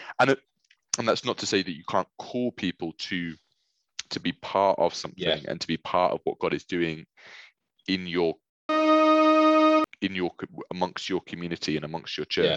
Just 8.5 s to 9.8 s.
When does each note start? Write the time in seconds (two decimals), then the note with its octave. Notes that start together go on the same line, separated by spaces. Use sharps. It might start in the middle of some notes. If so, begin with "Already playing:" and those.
8.69 D#4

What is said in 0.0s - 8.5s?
And it, and that's not to say that you can't call people to to be part of something Yeah. and to be part of what God is doing in your